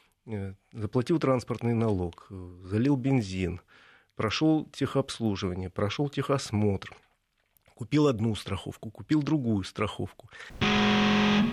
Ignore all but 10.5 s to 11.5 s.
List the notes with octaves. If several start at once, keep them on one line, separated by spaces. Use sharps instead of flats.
G#3 F#4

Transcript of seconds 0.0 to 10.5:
Э, заплатил транспортный налог, э, залил бензин, прошел техобслуживание, прошел техосмотр, купил одну страховку, купил другую страховку,